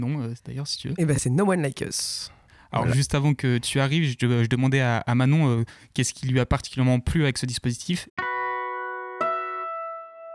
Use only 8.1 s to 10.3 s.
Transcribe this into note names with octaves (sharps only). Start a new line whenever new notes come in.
F#4 B4
E5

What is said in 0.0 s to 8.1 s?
nom, euh, d'ailleurs, si tu veux. Et ben, c'est No One Like Us. Alors voilà. juste avant que tu arrives, je, je demandais à, à Manon euh, qu'est-ce qui lui a particulièrement plu avec ce dispositif?